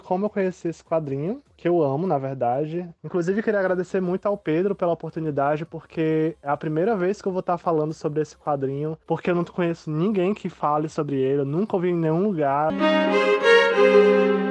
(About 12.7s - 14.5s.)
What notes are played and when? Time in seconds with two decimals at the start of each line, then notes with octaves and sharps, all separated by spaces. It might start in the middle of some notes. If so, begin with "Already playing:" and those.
Already playing: G3 C#4
12.79 D#4
13.10 G#4 C5
13.43 A#4 C#5
13.74 G3 C4 G#4 C5